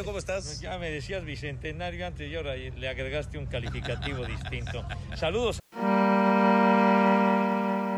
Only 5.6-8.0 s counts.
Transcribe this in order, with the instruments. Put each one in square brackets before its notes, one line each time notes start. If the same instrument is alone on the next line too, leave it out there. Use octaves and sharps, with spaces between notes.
[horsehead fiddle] G3 A#3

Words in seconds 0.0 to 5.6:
¿Cómo estás? Ya me decías bicentenario antes y ahora le agregaste un calificativo distinto. Saludos